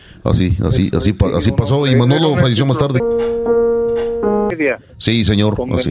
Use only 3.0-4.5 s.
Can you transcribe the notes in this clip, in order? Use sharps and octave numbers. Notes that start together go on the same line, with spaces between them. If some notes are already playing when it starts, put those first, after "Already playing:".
Already playing: A#3
A#3
G#3